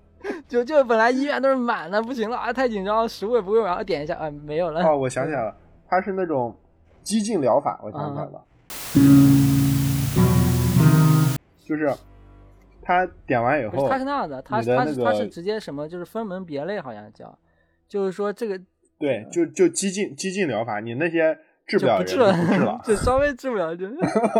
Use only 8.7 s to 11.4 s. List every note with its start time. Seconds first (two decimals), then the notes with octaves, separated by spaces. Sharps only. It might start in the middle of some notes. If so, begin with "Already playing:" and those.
8.94 D#1 A1 C#3 C#4
10.16 E2 B2 F3 F#3
10.76 C3 D#3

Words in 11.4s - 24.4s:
就是。他点完以后，他是那样的，他他他是直接什么，就是分门别类，好像叫，就是说这个对，就就激进激进疗法，你那些治不了人，治了， 就稍微治不了就